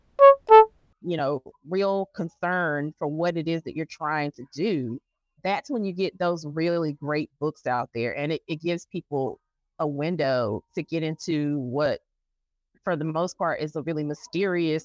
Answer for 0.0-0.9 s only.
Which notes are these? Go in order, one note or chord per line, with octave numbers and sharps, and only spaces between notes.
C#5
A4